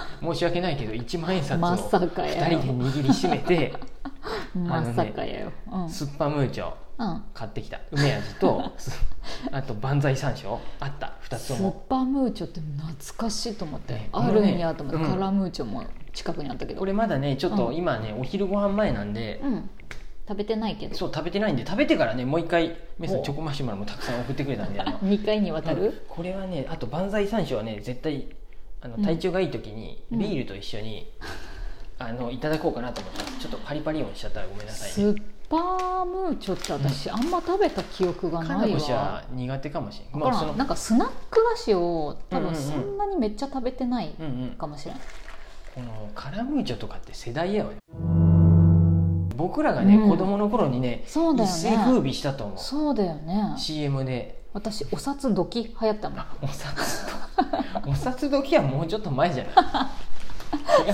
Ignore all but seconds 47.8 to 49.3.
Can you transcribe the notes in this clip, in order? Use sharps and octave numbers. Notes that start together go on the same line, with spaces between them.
F#1 E3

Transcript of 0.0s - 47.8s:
申し訳ないけど1万円札をまさかや2人で握りしめて まさかやよ、うん。スッパムーチョうん。買ってきた。梅味とすあと万歳山椒あった。2つスッともパムーチョって懐かしいと思って、ねあるんやと思って、カラムーチョも近くにあったけど。これまだねちょっとうん。今ねお昼ご飯前なんで、うん食べてないけど。そう食べてないんで食べてからねもう一回メイさんお。チョコマシュマロもたくさん送ってくれたんであの。2回にわたうんる、これはねあと万歳山椒はね絶対 あのうん。体調がいい時にうん。ビールと一緒に、あのいただこうかなと思った。ちょっとパリパリ音しちゃったらごめんなさいね。スッパームーチョって私、あんま食べた記憶がないわ。苦手かもしれん。わからん。そのなんかスナック菓子を多うんうんうん。分そんなにめっちゃ食べてないうんうんかもしれない、このカラムーチョとかって世代やわね。